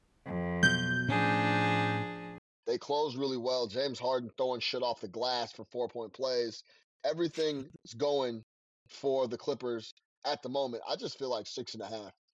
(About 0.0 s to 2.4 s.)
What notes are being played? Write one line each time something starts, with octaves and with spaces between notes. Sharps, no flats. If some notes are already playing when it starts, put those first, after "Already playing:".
F2
B2 F#3 G6
A2 F3 C#4 D4 G#4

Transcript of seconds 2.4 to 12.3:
They closed really well. James Harden throwing shit off the glass for four point plays. Everything is going for the Clippers at the moment. I just feel like six and a half